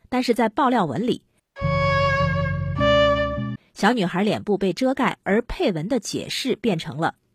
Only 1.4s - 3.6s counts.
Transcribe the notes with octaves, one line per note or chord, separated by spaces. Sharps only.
G#1 F#2 C#3 E3 C#5
G#1 F#2 C#3 E3
C#2 B2 G#3 C#4 D5
B2 G#3 C#4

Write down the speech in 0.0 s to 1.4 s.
但是在爆料文里，